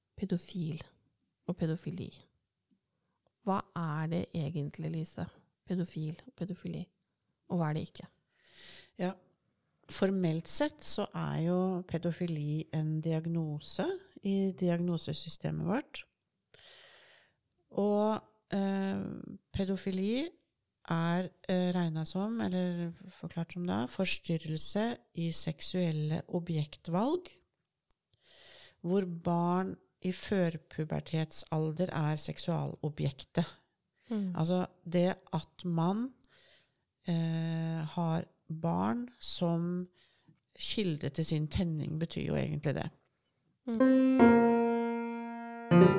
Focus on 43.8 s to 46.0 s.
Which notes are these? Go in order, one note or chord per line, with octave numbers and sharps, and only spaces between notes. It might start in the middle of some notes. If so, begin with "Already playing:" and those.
Already playing: C4
A#3
F3
G3